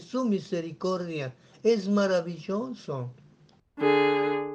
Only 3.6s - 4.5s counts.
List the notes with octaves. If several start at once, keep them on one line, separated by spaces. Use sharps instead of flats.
D3 G#4